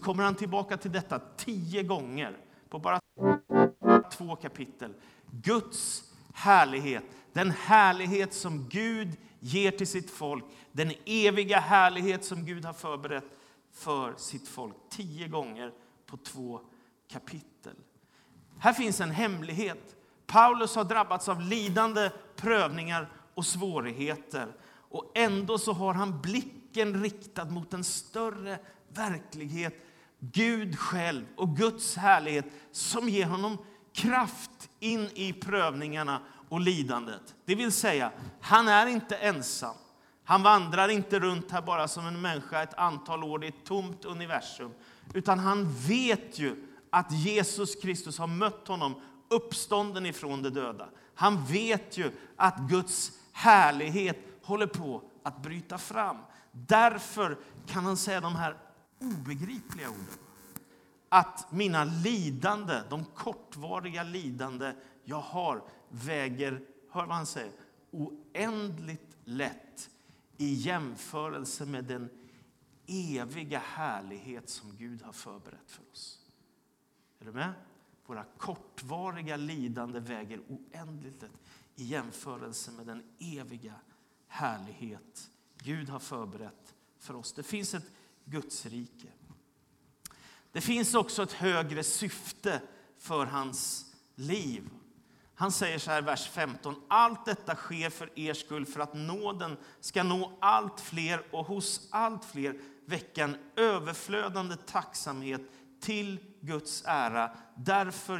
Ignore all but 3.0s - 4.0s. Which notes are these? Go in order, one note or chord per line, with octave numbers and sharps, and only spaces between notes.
C3 G3 D4
C3 F3 A#3 D4 G4
G3 A#3 F4 G#4